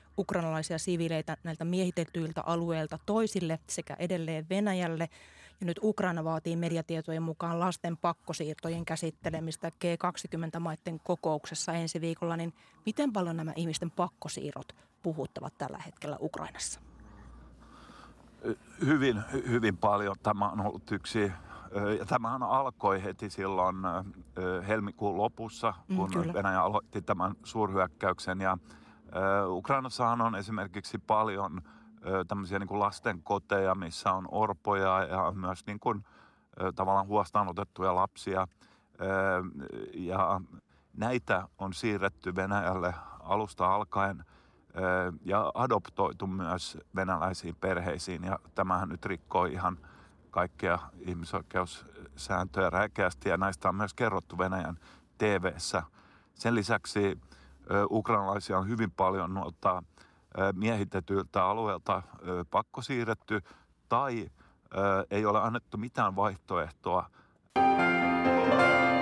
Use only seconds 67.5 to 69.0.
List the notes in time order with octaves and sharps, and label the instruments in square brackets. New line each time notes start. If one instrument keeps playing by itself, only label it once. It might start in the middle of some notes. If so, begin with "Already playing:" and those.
[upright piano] F2 G4 G5
F3 F4 F5
F2
F2 C4 C5
A#4
C5
C3 D5
F4 F5
F2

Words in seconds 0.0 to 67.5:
ukrainalaisia siviileitä näiltä miehitetyiltä alueilta toisille sekä edelleen Venäjälle. Ja nyt Ukraina vaatii mediatietojen mukaan lasten pakkosiirtojen käsittelemistä G20-maiden kokouksessa ensi viikolla. Niin miten paljon nämä ihmisten pakkosiirrot puhuttavat tällä hetkellä Ukrainassa? Hyvin, hyvin paljon. Tämä on ollut yksi ja tämähän alkoi heti silloin helmikuun lopussa, mm, kun mm, Venäjä aloitti tämän suurhyökkäyksen. Ja Ukrainassahan on esimerkiksi paljon tämmöisiä niin kuin lastenkoteja, missä on orpoja ja myös niin kuin, tavallaan huostaanotettuja lapsia. Ja näitä on siirretty Venäjälle alusta alkaen ja adoptoitu myös venäläisiin perheisiin. Ja tämähän nyt rikkoo ihan kaikkia ihmisoikeussääntöjä räikeästi ja näistä on myös kerrottu Venäjän tv Sen lisäksi ukrainalaisia on hyvin paljon noilta miehitetyltä alueelta pakko siirretty tai ei ole annettu mitään vaihtoehtoa